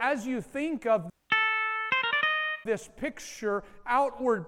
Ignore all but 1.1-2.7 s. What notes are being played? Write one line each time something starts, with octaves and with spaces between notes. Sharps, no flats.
A4
C5
A#4
D5
D#5